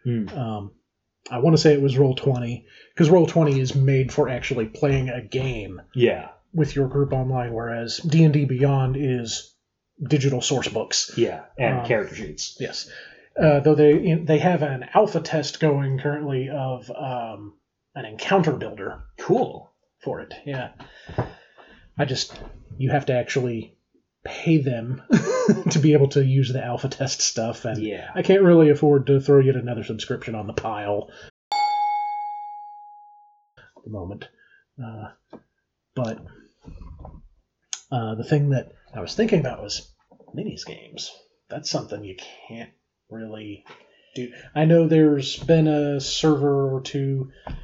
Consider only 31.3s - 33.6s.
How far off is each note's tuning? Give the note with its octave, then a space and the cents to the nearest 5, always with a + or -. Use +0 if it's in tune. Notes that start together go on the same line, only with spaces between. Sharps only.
G#5 -5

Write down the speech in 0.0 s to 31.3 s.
Hmm. Um, I want to say it was Roll Twenty because Roll Twenty is made for actually playing a game Yeah. with your group online, whereas D and D Beyond is digital source books. Yeah. And Um, character sheets. Yes, uh, though they they have an alpha test going currently of um, an encounter builder Cool. for it. Yeah, I just you have to actually pay them to be able to use the alpha test stuff, and Yeah. I can't really afford to throw yet another subscription on the pile